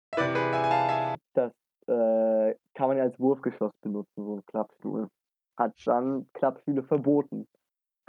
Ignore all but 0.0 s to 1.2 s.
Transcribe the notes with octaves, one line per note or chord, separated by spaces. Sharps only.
E5
C3 E3 B4 D5
G#4 B4
E5 G#5
G#5
F5 A5
E5 G#5